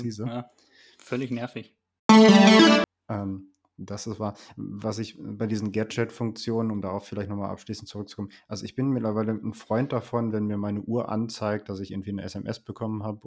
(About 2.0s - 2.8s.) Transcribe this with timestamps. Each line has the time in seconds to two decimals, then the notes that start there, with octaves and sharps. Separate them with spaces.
2.09 A3
2.28 G3
2.47 A3
2.59 E4
2.67 D4